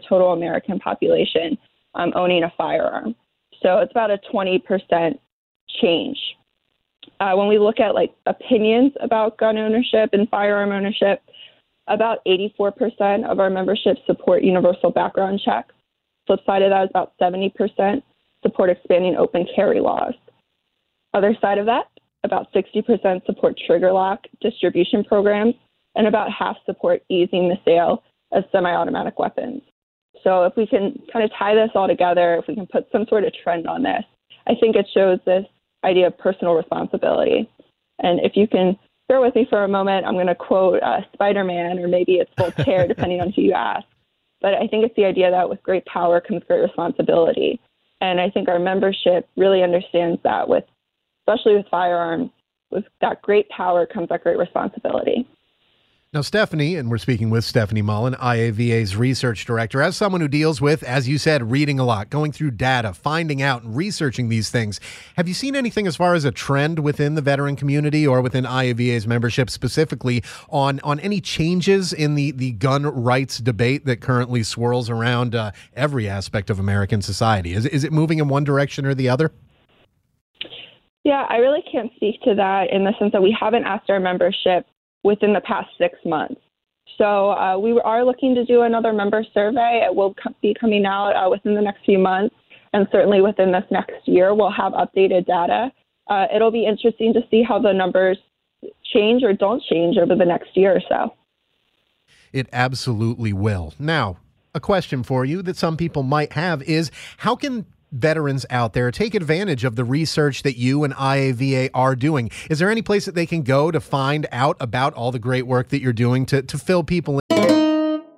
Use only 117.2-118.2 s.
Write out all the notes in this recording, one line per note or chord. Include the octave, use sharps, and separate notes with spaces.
E4
G#3
F3
D#4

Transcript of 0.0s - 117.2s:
total American population um, owning a firearm. So it's about a 20% change. Uh, when we look at like opinions about gun ownership and firearm ownership, about 84% of our membership support universal background checks. Flip side of that is about 70% support expanding open carry laws. Other side of that, about 60% support trigger lock distribution programs, and about half support easing the sale of semi automatic weapons. So, if we can kind of tie this all together, if we can put some sort of trend on this, I think it shows this idea of personal responsibility. And if you can bear with me for a moment. I'm going to quote uh, Spider Man, or maybe it's Voltaire, depending on who you ask. But I think it's the idea that with great power comes great responsibility. And I think our membership really understands that with, especially with firearms, with that great power comes that great responsibility. Now, Stephanie, and we're speaking with Stephanie Mullen, IAVA's research director, as someone who deals with, as you said, reading a lot, going through data, finding out, and researching these things. Have you seen anything as far as a trend within the veteran community or within IAVA's membership specifically on, on any changes in the, the gun rights debate that currently swirls around uh, every aspect of American society? Is, is it moving in one direction or the other? Yeah, I really can't speak to that in the sense that we haven't asked our membership within the past six months. So uh, we are looking to do another member survey. It will co- be coming out uh, within the next few months, and certainly within this next year, we'll have updated data. Uh, it'll be interesting to see how the numbers change or don't change over the next year or so. It absolutely will. Now, a question for you that some people might have is how can veterans out there take advantage of the research that you and IAVA are doing? Is there any place that they can go to find out about all the great work that you're doing to, to fill people